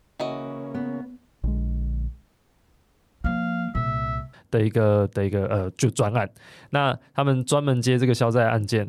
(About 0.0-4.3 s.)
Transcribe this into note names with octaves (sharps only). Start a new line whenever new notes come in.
C#3 E3 A#3 C#4 F#4 D#5
B3
A#1 D3 G#3
F3 A#3 F5
C2 A#2 E5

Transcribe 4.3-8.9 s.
的一个的一个呃就专案，那他们专门接这个消债案件。